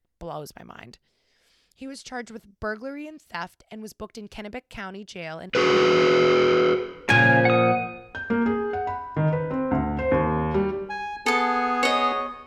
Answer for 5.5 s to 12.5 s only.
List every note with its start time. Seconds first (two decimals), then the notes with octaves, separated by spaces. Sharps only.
5.55 F#4 G#4 B4
7.09 A#2 C#3 F3 G#5
7.45 F#5 D#6
8.15 G6
8.30 A#3
8.46 G#4
8.73 F#5
8.87 B5
9.16 D#3
9.33 B4
9.51 C4
9.71 D2
9.99 C5
10.12 D#2
10.54 G3
10.89 G#5
11.26 B3 G#4 A4 G#5 A5
11.83 C#5 D#5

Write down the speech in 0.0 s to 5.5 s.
blows my mind. He was charged with burglary and theft and was booked in Kennebec County Jail in